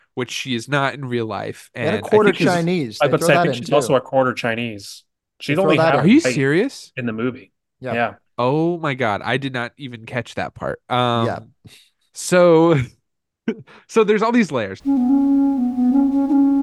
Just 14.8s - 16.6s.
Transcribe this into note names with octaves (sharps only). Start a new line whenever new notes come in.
C#4
B3
C#4
B3
B3
C#4
C#4
D#4
C#4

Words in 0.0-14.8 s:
which she is not in real life, And, and a quarter I Chinese. I They would throw say I think she's too. also a quarter Chinese. She's only that half Are you serious? in the movie. Yep. Yeah. Oh my God, I did not even catch that part. Um, Yeah. So, so there's all these layers.